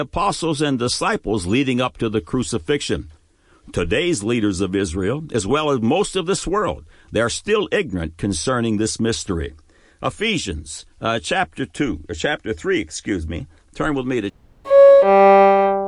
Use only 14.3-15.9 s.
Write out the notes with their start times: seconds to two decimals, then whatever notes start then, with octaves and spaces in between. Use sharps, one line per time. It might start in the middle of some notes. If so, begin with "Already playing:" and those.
14.67 C#5
15.05 G3